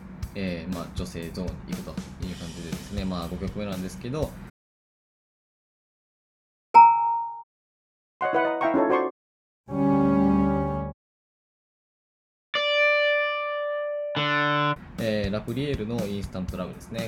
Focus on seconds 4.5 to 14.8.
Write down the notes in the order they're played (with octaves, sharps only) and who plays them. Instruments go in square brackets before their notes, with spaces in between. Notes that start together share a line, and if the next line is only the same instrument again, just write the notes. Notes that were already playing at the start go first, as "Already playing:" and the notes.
[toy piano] A#4 G#5 A#5
[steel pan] C#5 D#5 F#5 C6
E4 B4 F#5
D#5 A#5
E4 E5 F5 G5 A#5 C#6
C#4 D#4 F4 A4 C#5
F#4 C5 D5 C6 C#6
[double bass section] D2 G3 C#4
[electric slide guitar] D5
D3